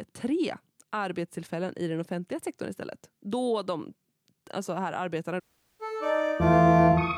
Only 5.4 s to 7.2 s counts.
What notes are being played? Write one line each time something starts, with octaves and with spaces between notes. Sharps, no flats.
A4
D#4 D5 D6
E2 E3 A3 F4 D6
C#6 D#6